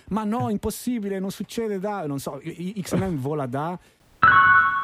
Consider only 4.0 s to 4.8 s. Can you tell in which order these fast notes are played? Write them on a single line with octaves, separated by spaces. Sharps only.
E6 F#6 C#6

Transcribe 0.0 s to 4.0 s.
Ma no, impossibile, non succede da, non so, XMM vola da